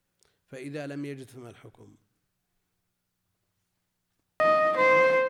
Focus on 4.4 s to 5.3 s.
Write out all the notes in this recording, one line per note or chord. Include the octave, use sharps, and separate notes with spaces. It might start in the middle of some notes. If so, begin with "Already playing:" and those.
Already playing: D#5
C5